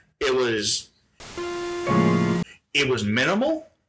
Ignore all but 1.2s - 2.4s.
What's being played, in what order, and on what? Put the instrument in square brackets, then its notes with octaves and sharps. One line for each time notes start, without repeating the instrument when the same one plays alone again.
[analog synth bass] F4
[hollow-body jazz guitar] A2 C#3 C#5 [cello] F3 [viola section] G#3 A#3